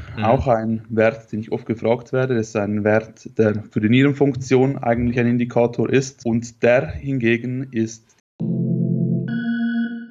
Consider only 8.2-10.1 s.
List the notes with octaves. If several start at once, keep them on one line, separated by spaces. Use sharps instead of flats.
C3 E3 F3 A3
A#3 F#6 G#6